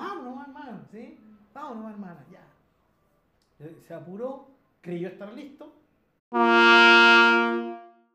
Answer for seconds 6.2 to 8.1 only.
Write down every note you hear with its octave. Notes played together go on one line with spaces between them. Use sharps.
A#3 F4